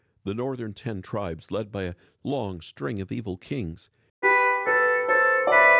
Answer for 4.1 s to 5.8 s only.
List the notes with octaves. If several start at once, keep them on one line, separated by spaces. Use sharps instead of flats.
G4 B4
A4 B4
A4 C5
D5
B4 E5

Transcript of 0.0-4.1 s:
The northern ten tribes, led by a long string of evil kings,